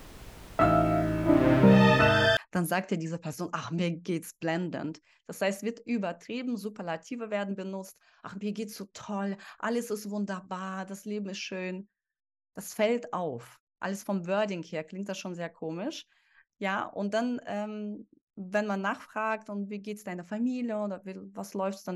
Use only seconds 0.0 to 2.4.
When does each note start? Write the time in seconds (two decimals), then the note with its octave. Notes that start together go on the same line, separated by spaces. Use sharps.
0.59 A1 D#4 E5 F5 E6
1.24 C3 D4 E4 D#5
1.63 G3 A#4 D#5 A5
1.99 G#2 E5 F#6 G6 A6 E7